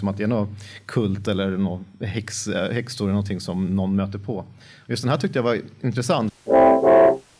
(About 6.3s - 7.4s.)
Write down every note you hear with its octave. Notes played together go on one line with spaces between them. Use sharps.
A2 G3 C4 E4
C3 F#3 A3 C4 E4